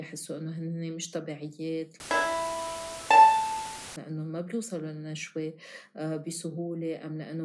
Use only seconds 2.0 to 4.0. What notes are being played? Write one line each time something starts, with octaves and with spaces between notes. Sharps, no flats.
E4
A5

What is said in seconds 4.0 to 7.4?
لأنه ما بيوصلوا للنشوة آه، بسهولة أم لأنه